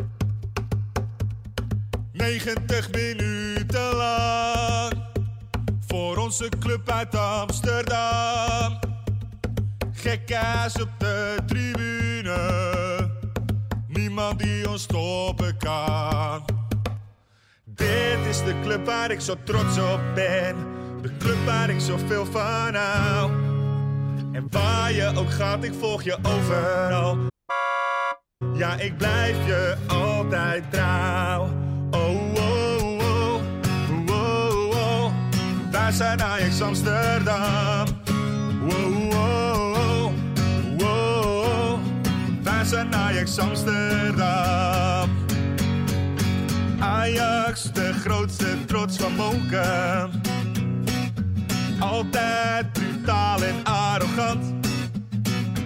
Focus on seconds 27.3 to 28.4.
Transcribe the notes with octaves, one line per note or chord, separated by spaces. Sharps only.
C#5 F5 B5 D6